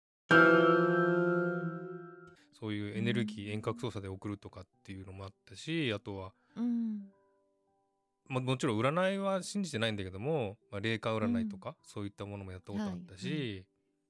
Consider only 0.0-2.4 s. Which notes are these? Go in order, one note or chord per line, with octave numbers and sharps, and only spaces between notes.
E3 F3 F#4 E6 F6 G6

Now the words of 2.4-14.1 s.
そういうエネルギーうん遠隔操作で送るとかっていうのもあったし、あとは、うん。まあ、もちろん占いは信じてないんだけども、まあ、霊感占いとか、そういったものもやったことあったし、